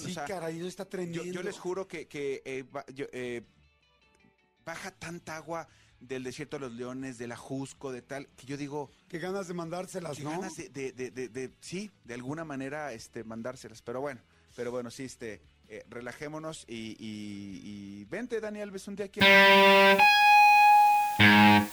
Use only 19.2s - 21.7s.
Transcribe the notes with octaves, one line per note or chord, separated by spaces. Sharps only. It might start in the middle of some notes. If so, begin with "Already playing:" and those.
G3
G#5
G#2